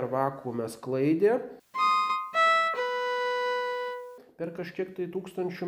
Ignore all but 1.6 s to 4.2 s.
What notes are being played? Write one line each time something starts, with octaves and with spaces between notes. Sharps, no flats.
C6 D#6
E5
B4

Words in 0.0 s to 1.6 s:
ar vakuume sklaidė